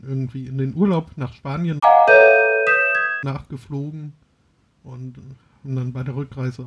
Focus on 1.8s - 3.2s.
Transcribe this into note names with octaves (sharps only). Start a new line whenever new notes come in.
D#5 F5 F#5 G#5 A#5 D6
A4 B4 C#5 E5 G6 D#7
D#6 G6 B6 E7
G#6